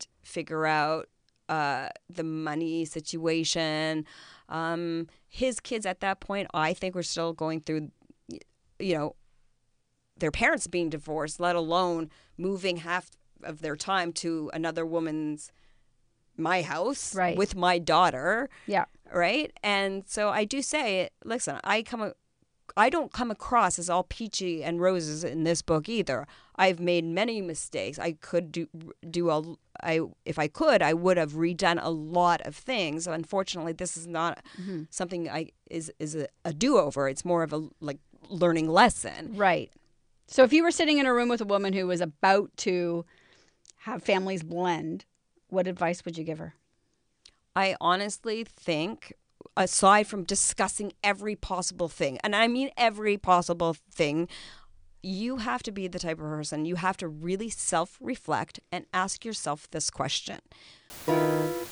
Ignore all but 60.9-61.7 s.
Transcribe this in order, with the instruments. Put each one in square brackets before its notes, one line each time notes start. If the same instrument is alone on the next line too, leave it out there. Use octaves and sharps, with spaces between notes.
[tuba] D#3 [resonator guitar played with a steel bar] E4 F4 B4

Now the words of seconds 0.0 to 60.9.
figure out uh, the money situation um, his kids at that point i think were still going through you know their parents being divorced let alone moving half of their time to another woman's my house Right. with my daughter Yeah. right? And so I do say, listen, I come, a- I don't come across as all peachy and roses in this book either. I've made many mistakes. I could do do a, I if I could, I would have redone a lot of things. Unfortunately, this is not mm-hmm. something I is is a, a do over. It's more of a like learning lesson. Right. So if you were sitting in a room with a woman who was about to have families blend, what advice would you give her? I honestly think, aside from discussing every possible thing, and I mean every possible thing, you have to be the type of person, you have to really self reflect and ask yourself this question